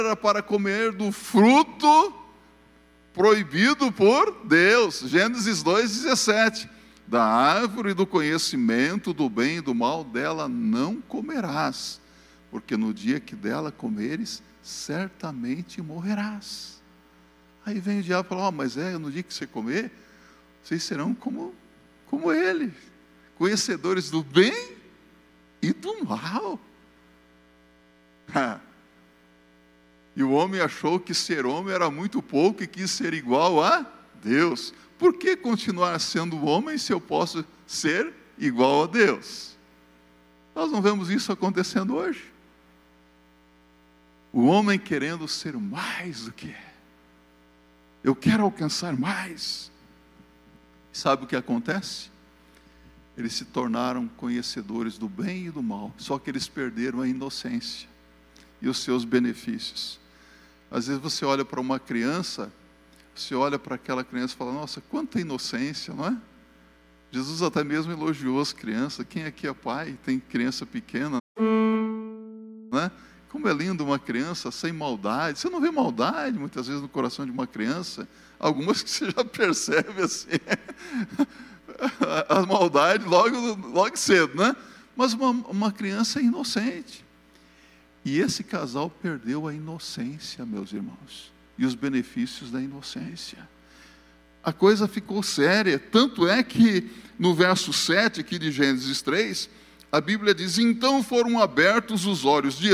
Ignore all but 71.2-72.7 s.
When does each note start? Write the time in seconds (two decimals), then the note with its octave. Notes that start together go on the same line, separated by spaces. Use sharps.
71.38 A3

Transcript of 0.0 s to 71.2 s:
era para comer do fruto proibido por Deus. Gênesis 2,17. Da árvore do conhecimento do bem e do mal dela não comerás, porque no dia que dela comeres, certamente morrerás. Aí vem o diabo e fala: oh, mas é, no dia que você comer, vocês serão como, como ele, conhecedores do bem e do mal. e o homem achou que ser homem era muito pouco e quis ser igual a Deus. Por que continuar sendo homem se eu posso ser igual a Deus? Nós não vemos isso acontecendo hoje. O homem querendo ser mais do que é. Eu quero alcançar mais. Sabe o que acontece? Eles se tornaram conhecedores do bem e do mal, só que eles perderam a inocência e os seus benefícios. Às vezes você olha para uma criança, você olha para aquela criança e fala: Nossa, quanta inocência, não é? Jesus até mesmo elogiou as crianças. Quem aqui é pai tem criança pequena,